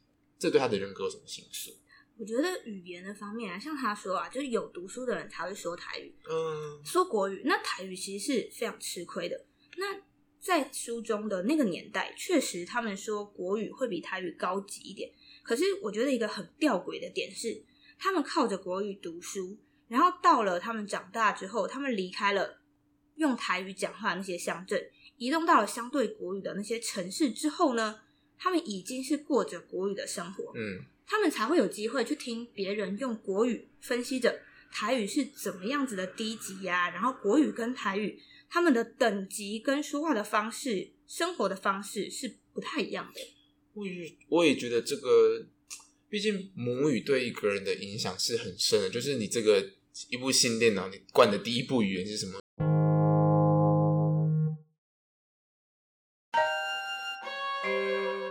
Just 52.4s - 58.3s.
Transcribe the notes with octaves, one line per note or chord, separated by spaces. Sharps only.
G#2 D#3
D#5 G5 A#5 F6 G6
C#5 C#6
G3 C5 D#5 C#6 C7 D7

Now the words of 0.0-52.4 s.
这对他的人格有什么心思？我觉得语言的方面啊，像他说啊，就是有读书的人才会说台语，嗯，说国语，那台语其实是非常吃亏的。那在书中的那个年代，确实他们说国语会比台语高级一点。可是我觉得一个很吊诡的点是，他们靠着国语读书，然后到了他们长大之后，他们离开了用台语讲话那些乡镇，移动到了相对国语的那些城市之后呢，他们已经是过着国语的生活。嗯，他们才会有机会去听别人用国语分析着台语是怎么样子的低级呀，然后国语跟台语。他们的等级跟说话的方式、生活的方式是不太一样的。我也我也觉得这个，毕竟母语对一个人的影响是很深的。就是你这个一部新电脑，你灌的第一部语言是什么？